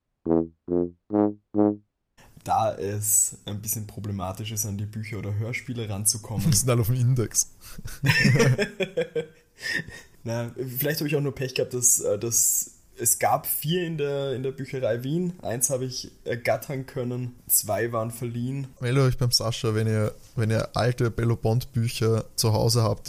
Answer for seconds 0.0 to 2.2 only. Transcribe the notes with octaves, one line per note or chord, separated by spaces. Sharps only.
E2
F2
G#2
G#2